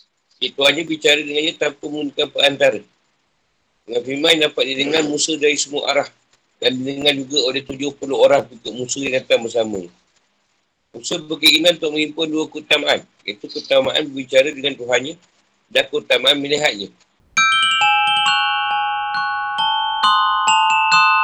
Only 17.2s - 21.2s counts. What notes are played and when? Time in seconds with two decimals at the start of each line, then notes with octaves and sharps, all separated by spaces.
17.37 E6 G6 D7
17.52 G7
17.63 F#7
17.71 F7
17.81 G#5 E7
18.07 G7
18.17 F#7
18.26 C#6 F#6 F7
18.71 G#5
19.14 C#6 F#6
19.58 A5 G7
20.03 C6 D#6 F#6 F#7
20.47 A5 F7
20.70 E7
20.92 C6 D#6 F#6 E7